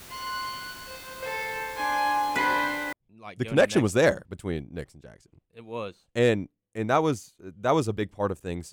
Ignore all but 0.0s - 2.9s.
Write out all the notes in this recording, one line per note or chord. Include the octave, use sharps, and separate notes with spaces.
C6 F#6
C5
A4 C5
D4 G#5 C6
D4 B4 C5 G5 F#6 B6 C7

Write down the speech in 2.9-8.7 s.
like the connection was there between Nix and Jackson. It was, and and that was that was a big part of things.